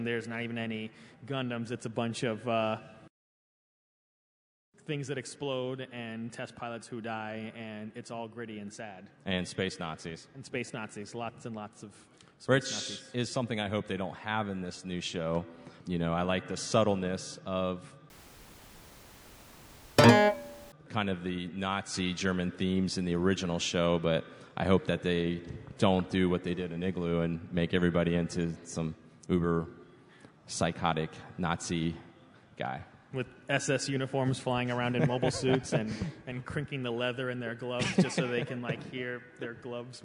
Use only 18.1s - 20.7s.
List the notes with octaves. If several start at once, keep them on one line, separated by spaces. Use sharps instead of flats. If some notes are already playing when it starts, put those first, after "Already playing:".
D3
A#2
G#3